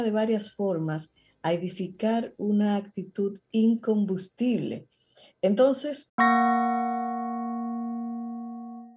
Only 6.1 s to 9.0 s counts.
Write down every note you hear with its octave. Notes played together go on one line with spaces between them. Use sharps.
A#3 F#5 C#6 A#6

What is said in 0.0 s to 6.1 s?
de varias formas a edificar una actitud incombustible. Entonces